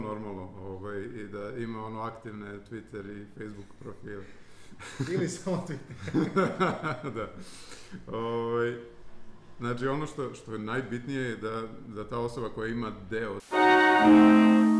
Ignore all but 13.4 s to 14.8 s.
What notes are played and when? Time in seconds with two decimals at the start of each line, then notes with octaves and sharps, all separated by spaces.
13.51 C#4 D#4 F#4 F#5 A#5
14.02 A3 C4 D#4